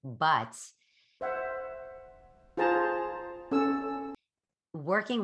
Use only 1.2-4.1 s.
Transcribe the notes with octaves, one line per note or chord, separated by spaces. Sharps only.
C5 E5 F#5
F4 G#4 C5 A5 A#5
C#4 A4 E6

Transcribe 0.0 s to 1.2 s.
but